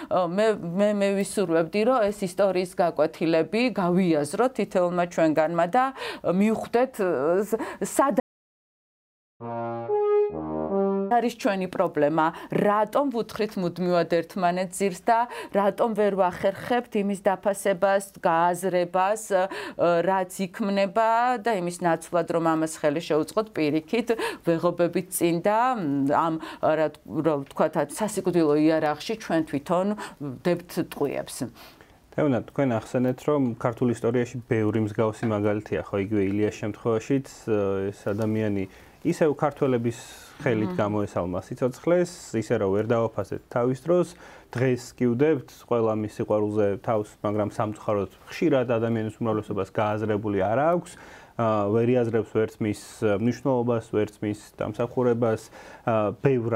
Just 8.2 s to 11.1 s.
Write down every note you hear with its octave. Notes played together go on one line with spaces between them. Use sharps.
A#2
G#4
D#2
G3